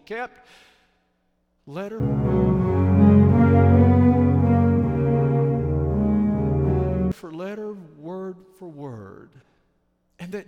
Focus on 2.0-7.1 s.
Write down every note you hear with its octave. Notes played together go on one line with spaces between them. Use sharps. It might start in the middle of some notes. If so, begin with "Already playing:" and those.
Already playing: C#2 B2
F#3
F#2 C#3 F#3
G#3
F#2 C#3 A#3
B3
F#2 C#3
A#3
D#2 C#3 A#3
D#2 C#3
G#3
D#2 C#3
F#3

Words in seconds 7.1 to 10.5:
for letter, word for word. And that